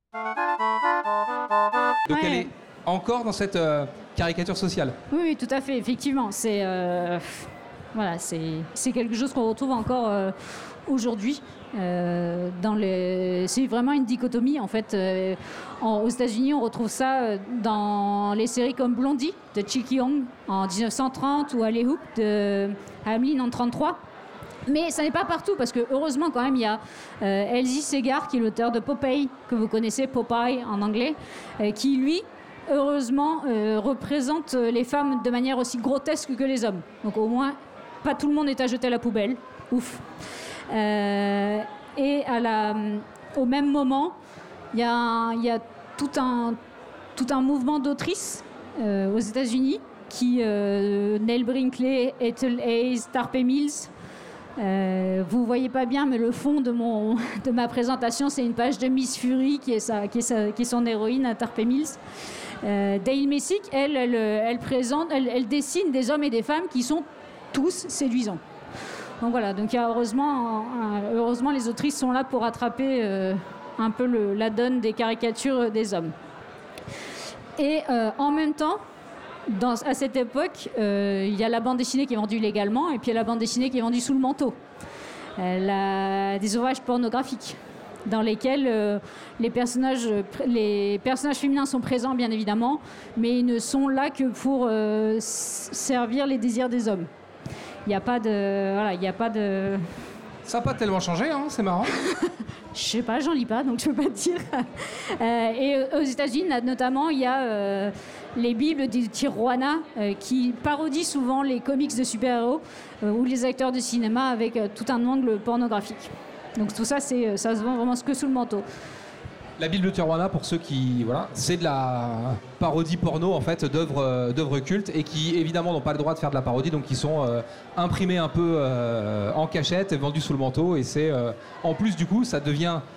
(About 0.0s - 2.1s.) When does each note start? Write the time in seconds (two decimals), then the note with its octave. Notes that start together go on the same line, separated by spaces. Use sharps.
0.14 A3 F5
0.25 F#5
0.36 D4 F4 G#5
0.48 A5
0.59 A3 B5
0.82 D4 F4
1.04 G#3 A5
1.27 B3 D4
1.50 G#3 A5
1.72 B3 D4 A5